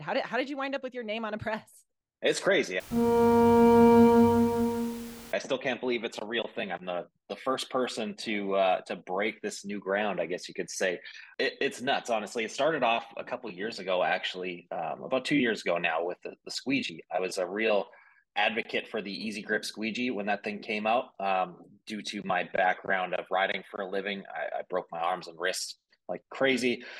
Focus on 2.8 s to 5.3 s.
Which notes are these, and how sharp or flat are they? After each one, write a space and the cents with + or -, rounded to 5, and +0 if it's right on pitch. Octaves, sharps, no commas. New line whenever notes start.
A#3 +5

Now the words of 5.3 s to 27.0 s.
I still can't believe it's a real thing. I'm the the first person to uh, to break this new ground. I guess you could say it, it's nuts. Honestly, it started off a couple years ago. Actually, um, about two years ago now with the, the squeegee. I was a real advocate for the easy grip squeegee when that thing came out um, due to my background of riding for a living I, I broke my arms and wrists like crazy